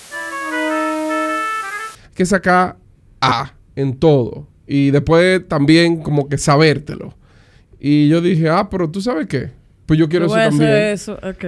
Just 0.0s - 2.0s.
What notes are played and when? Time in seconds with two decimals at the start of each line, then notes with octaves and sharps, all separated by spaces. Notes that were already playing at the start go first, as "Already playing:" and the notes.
0.12 E4 D5
0.31 C#5
0.41 D#4
0.51 B4
0.70 A4
1.09 A4
1.28 A4
1.63 G4
1.71 G#4
1.78 A4